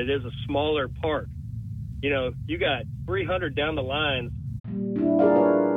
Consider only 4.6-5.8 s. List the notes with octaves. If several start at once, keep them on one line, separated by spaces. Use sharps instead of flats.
A#2 G3
D4 E4
F4 G#4 A#4 D5 F5
D4 F4 B4 C#5